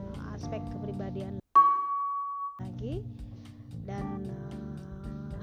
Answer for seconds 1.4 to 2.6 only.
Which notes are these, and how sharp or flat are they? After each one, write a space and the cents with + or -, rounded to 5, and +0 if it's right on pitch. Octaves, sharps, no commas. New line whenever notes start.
C#6 +30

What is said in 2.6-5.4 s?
lagi. Dan uh,